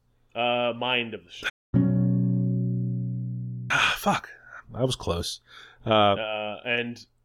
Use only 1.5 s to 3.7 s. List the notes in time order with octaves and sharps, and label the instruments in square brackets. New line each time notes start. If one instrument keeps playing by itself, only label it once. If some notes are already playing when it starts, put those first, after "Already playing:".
[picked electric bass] B2 F#3 C#4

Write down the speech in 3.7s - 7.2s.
Ah, fuck. I was close. Uh, Uh, and